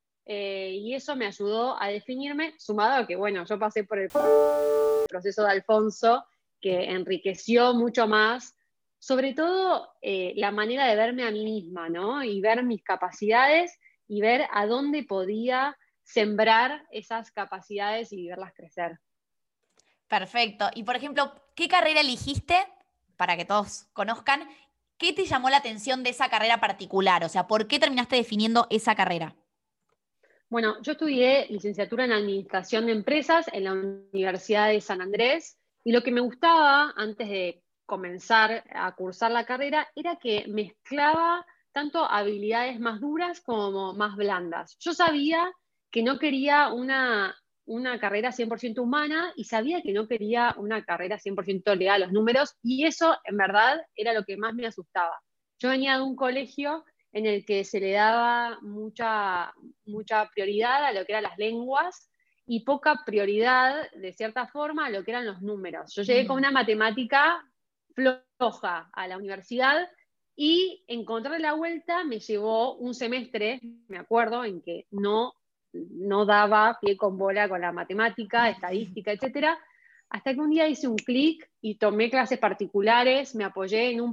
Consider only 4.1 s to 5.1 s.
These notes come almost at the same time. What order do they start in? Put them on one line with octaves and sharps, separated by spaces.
D4 G5 A4